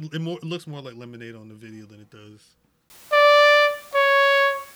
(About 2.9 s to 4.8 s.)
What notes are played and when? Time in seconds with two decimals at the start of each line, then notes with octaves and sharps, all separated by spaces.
3.13 D5
3.95 C#5